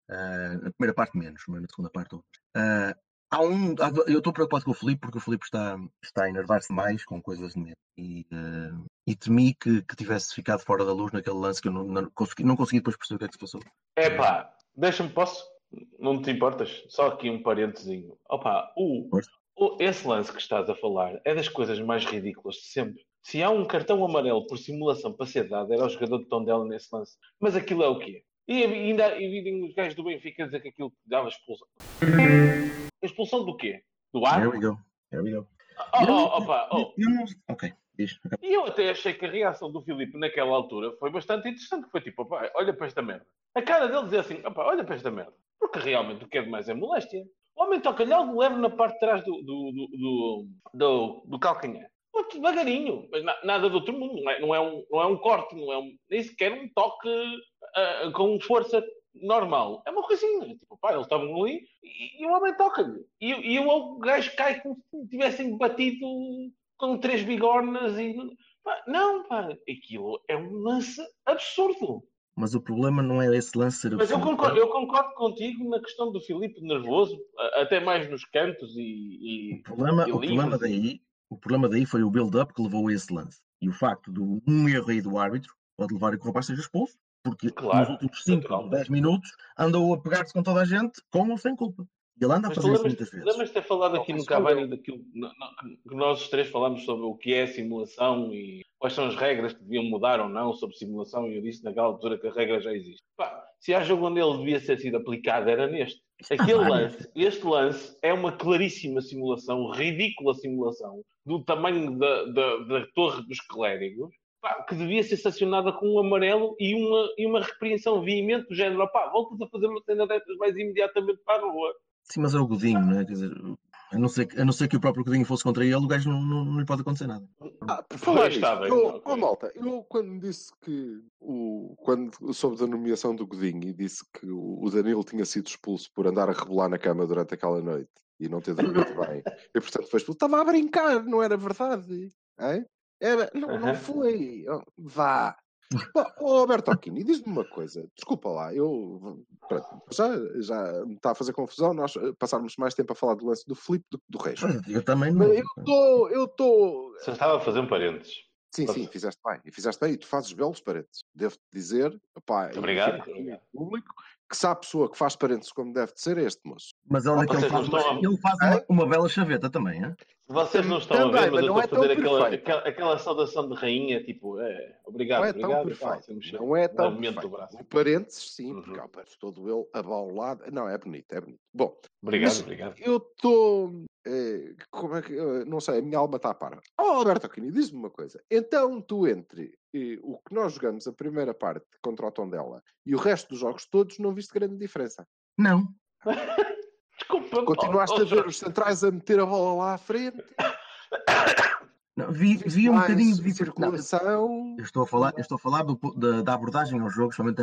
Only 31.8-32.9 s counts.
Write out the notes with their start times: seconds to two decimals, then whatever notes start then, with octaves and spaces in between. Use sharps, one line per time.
32.02 E3
32.08 D#3
32.13 E3
32.19 C4
32.24 D3